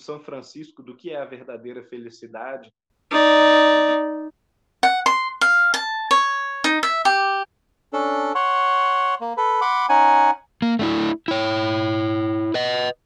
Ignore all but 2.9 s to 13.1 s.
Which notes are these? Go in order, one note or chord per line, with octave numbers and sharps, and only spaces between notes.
D#4 D5
F#5
C6
F5
A5
C#5
D#4
E5
G4
C#4 D4 A4
C#5 F#5 C6
A#3
A4 B4
F#5 B5 C6 D6
C#4 D#4 F#5 G#5
A#3
A3 D4 E4
E4 C#5
B4 D#5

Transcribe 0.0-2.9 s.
São Francisco do que é a verdadeira felicidade